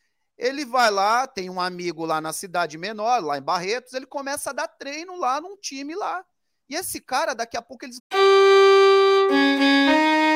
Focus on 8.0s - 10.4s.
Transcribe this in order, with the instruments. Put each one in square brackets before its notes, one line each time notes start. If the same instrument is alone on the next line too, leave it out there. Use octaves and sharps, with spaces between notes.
[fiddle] G4
C#4
C#4
D#4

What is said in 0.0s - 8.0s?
Ele vai lá, tem um amigo lá na cidade menor, lá em Barretos, ele começa a dar treino lá num time lá. E esse cara, daqui a pouco,